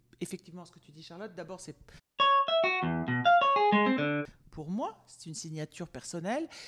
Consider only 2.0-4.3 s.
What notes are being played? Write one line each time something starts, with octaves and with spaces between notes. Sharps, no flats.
C#5
E5
F#4
E2
B2
F5
C#5
G#4
G#3
C4
D3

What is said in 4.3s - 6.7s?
pour moi, c'est une signature personnelle